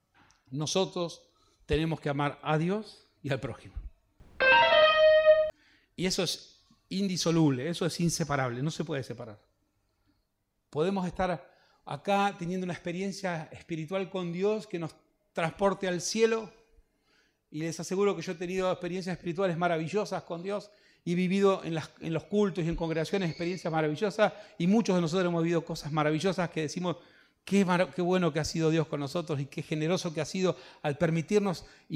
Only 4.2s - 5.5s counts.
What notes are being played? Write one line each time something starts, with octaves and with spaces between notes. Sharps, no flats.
C5
A#5
E5
D#5
D#5